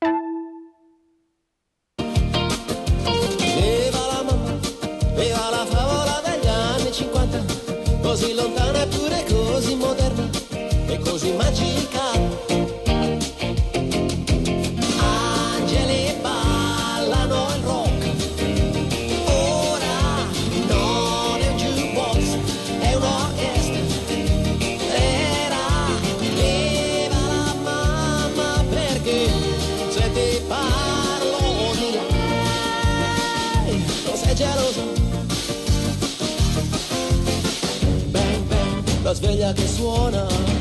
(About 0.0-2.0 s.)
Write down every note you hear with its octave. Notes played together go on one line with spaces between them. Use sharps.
E4 A5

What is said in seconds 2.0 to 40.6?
Viva la mamma, viva la favola degli anni 50, così lontana eppure così moderna e così magica. Sveglia che suona.